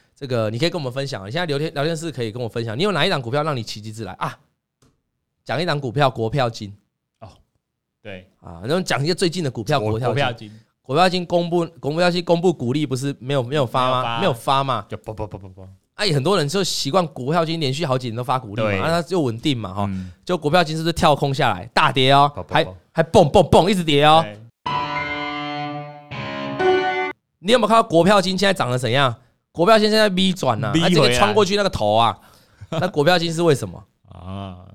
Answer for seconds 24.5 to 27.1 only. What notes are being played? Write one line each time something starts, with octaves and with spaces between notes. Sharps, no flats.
D3 B5
C7
C#3 G#3
D4 F#4 F#5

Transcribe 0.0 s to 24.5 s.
这个你可以跟我们分享。你现在聊天聊天室可以跟我分享，你有哪一档股票让你奇迹自来啊？讲一档股票，国票金哦，对啊，然后讲一些最近的股票，国票金，国票金公布，国票金公布股利不是没有没有发吗？没有发嘛？就不不不不不。哎，很多人就习惯股票金连续好几年都发股利嘛，那它就稳定嘛，哈。就股票金是不是跳空下来大跌哦，还还蹦蹦蹦一直跌哦。